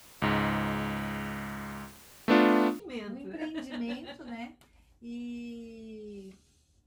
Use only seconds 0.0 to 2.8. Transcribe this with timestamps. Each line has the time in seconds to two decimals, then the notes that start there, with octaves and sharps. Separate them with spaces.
0.22 C#2 G#2
2.28 A3 B3 D4 F4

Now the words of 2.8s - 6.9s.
Empreendimento. Um empreendimento, né? E